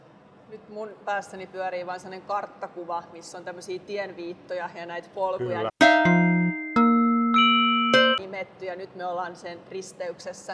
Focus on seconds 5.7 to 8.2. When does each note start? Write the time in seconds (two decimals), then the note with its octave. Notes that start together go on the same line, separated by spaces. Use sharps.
5.81 D#4 E5 F5
6.05 F3 C7
6.76 A#3 E6
7.34 E6 D7 F#7
7.94 C5 F#7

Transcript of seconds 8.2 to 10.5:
nimetty ja nyt me ollaan sen risteyksessä.